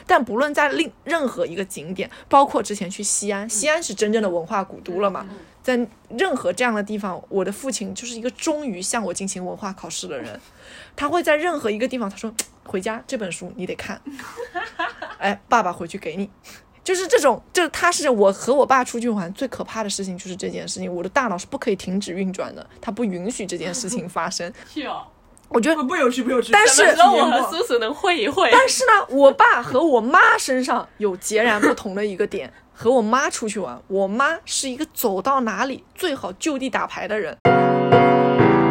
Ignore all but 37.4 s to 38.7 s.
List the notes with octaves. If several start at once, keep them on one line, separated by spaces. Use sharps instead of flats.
C#3 F#3 B3 F5
C#3 F#3 B3 F5
E2 C#3 E3 G3